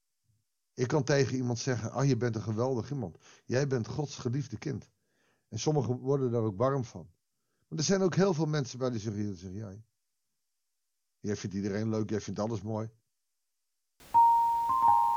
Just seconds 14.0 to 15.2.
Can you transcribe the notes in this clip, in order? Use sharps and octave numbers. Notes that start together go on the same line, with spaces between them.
A#5
C6
A#5
G#5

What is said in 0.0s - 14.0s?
Ik kan tegen iemand zeggen, ah je bent een geweldig iemand. Jij bent Gods geliefde kind. En sommigen worden daar ook warm van. Maar er zijn ook heel veel mensen bij die zeggen, zeg jij. Jij vindt iedereen leuk, jij vindt alles mooi.